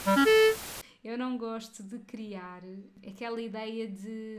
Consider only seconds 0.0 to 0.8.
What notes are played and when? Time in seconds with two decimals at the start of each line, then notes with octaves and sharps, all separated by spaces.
0.07 G3
0.16 C#4
0.26 A4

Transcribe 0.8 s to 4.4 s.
eu não gosto de criar aquela ideia de